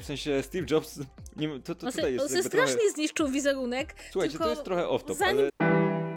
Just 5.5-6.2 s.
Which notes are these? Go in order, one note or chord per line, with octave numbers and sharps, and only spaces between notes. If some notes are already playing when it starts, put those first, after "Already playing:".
E3 G3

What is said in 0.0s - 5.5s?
W sensie Steve Jobs. Nie, to, to tutaj jest. On strasznie trochę... zniszczył wizerunek. Słuchajcie, to jest trochę off-top. Zanim ale...